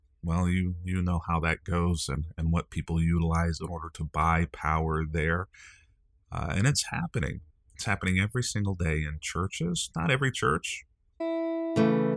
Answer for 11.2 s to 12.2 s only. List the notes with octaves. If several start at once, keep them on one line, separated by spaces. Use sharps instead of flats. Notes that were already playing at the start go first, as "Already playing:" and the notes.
Already playing: E4
C#3 E3 A3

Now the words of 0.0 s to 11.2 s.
well, you you know how that goes and, and what people utilize in order to buy power there. Uh, and it's happening. It's happening every single day in churches. Not every church,